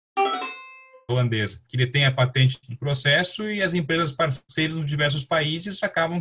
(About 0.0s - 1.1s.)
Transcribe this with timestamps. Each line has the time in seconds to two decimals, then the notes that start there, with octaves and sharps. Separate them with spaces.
0.17 G4
0.25 E5
0.33 F#5
0.41 C5